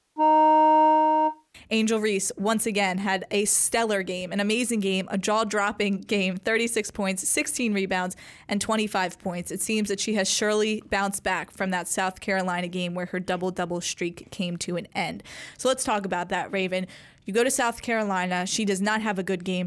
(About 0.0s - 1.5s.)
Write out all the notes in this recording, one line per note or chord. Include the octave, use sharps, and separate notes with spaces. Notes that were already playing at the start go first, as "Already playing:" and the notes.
D#4